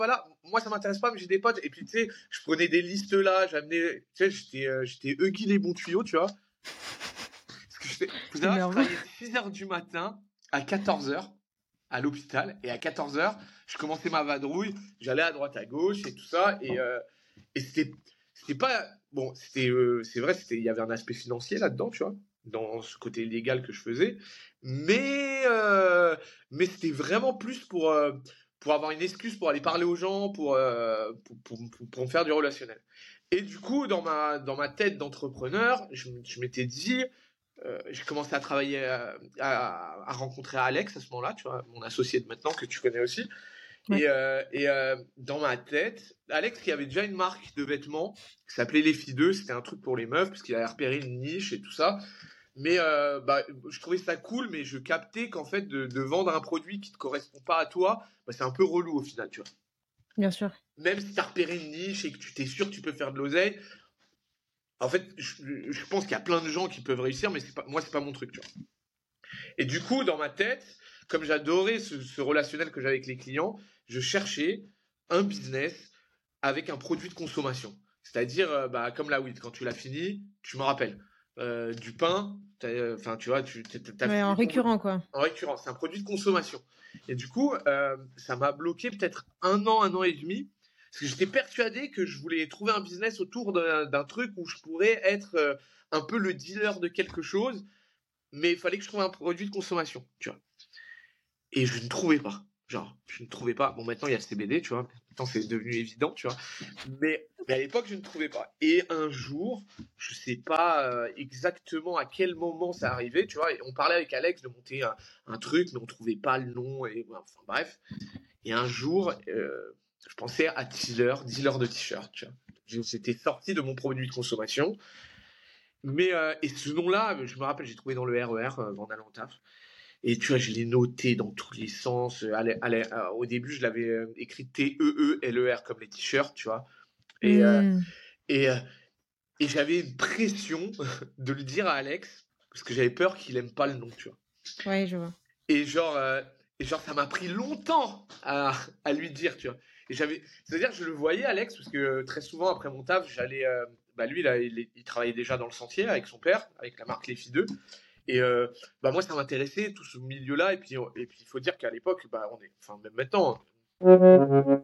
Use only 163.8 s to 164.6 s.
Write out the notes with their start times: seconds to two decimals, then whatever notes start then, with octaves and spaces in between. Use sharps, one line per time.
163.83 F#3
163.98 F#3
164.13 C#3
164.27 C#3
164.43 C#3